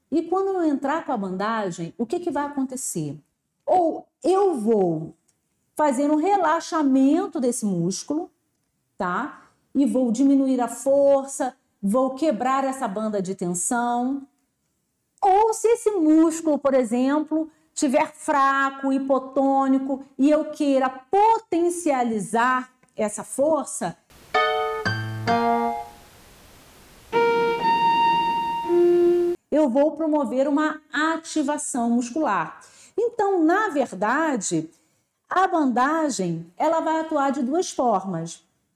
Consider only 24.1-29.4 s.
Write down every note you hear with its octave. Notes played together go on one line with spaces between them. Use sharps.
A4 D#5 F#5
A2 G6
A#3 F5 G#5 G6
A#4
A#5
F4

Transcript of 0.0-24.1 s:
E quando eu entrar com a bandagem, o que, que vai acontecer? Ou eu vou fazer um relaxamento desse músculo, tá? E vou diminuir a força, vou quebrar essa banda de tensão. Ou se esse músculo, por exemplo, tiver fraco, hipotônico e eu queira potencializar essa força,